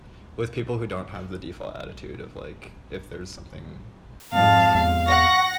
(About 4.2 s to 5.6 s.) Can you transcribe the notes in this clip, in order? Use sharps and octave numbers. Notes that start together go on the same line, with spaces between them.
F2 G#2 F5 A5
E2 F5
F#5 C#6 A#6